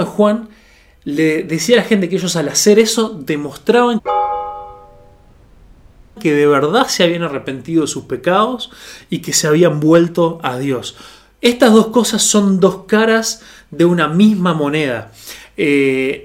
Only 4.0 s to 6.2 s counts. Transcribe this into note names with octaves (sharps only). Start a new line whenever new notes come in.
G4 B4 D5 G#5 C6 D#6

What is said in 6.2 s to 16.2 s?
que de verdad se habían arrepentido de sus pecados y que se habían vuelto a Dios. Estas dos cosas son dos caras de una misma moneda. Eh,